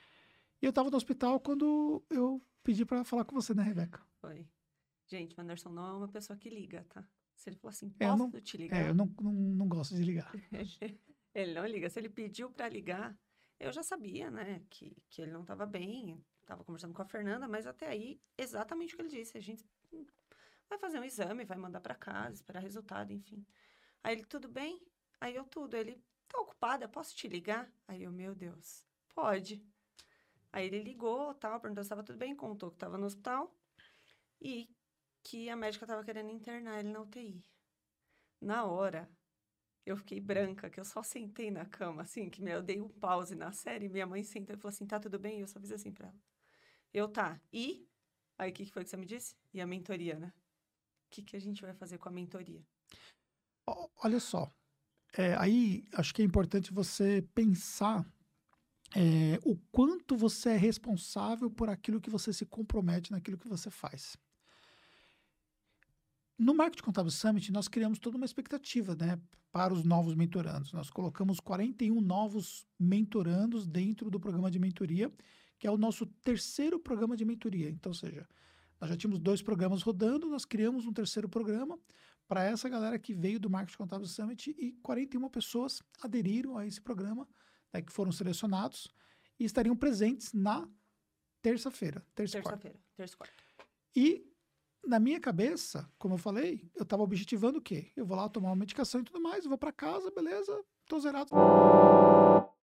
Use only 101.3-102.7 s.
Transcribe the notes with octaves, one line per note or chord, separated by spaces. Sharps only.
G#2 E3 F#3 G3 D4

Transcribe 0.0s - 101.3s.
E eu estava no hospital quando eu pedi para falar com você, né, Rebeca? Foi. Gente, o Anderson não é uma pessoa que liga, tá? Se ele falou assim, posso é, não, te ligar? É, eu não, não, não gosto de ligar. ele não liga. Se ele pediu para ligar, eu já sabia, né, que, que ele não estava bem. Estava conversando com a Fernanda, mas até aí, exatamente o que ele disse. A gente vai fazer um exame, vai mandar para casa, esperar resultado, enfim. Aí ele, tudo bem? Aí eu, tudo. Ele, tá ocupada, posso te ligar? Aí eu, meu Deus, pode. Aí ele ligou, tal, perguntou se estava tudo bem, contou que estava no hospital e que a médica estava querendo internar ele na UTI. Na hora, eu fiquei branca, que eu só sentei na cama, assim, que eu dei um pause na série, minha mãe sentou e falou assim, tá tudo bem? E eu só fiz assim pra ela. Eu, tá. E? Aí, o que, que foi que você me disse? E a mentoria, né? O que, que a gente vai fazer com a mentoria? Olha só, é, aí acho que é importante você pensar é, o quanto você é responsável por aquilo que você se compromete naquilo que você faz. No Marketing Contábil Summit, nós criamos toda uma expectativa né, para os novos mentorandos. Nós colocamos 41 novos mentorandos dentro do programa de mentoria, que é o nosso terceiro programa de mentoria. Então, ou seja, nós já tínhamos dois programas rodando, nós criamos um terceiro programa para essa galera que veio do Marketing Contábil Summit e 41 pessoas aderiram a esse programa, né, que foram selecionados e estariam presentes na terça-feira. Terça-feira, terça-quarta. E na minha cabeça, como eu falei, eu estava objetivando o quê? Eu vou lá tomar uma medicação e tudo mais, vou para casa, beleza, tô zerado